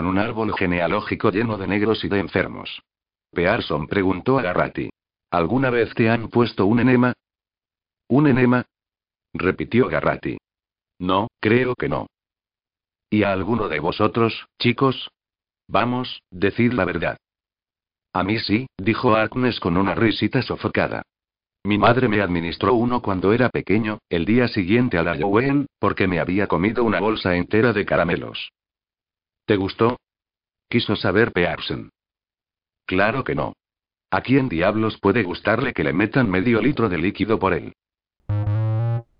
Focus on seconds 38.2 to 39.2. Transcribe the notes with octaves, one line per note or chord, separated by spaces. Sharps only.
G#2
G#2
A2
A#2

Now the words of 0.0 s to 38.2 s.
un árbol genealógico lleno de negros y de enfermos. Pearson preguntó a Garratti. ¿Alguna vez te han puesto un enema? ¿Un enema? repitió Garratti. No, creo que no. ¿Y a alguno de vosotros, chicos? Vamos, decid la verdad. A mí sí, dijo Agnes con una risita sofocada. Mi madre me administró uno cuando era pequeño, el día siguiente a la Halloween, porque me había comido una bolsa entera de caramelos. ¿Te gustó? Quiso saber Pearson. Claro que no. ¿A quién diablos puede gustarle que le metan medio litro de líquido por él?